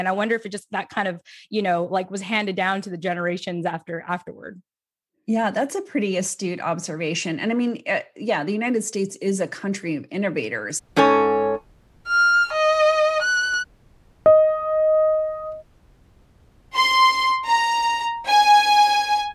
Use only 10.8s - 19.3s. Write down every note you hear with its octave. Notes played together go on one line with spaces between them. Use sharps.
G#2 C#4 A4 C#5 G#5
F6
D#5
F#6
D#5
C6
A#5
G#5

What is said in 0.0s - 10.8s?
And I wonder if it just that kind of, you know, like was handed down to the generations after afterward. Yeah, that's a pretty astute observation. And I mean, uh, yeah, the United States is a country of innovators.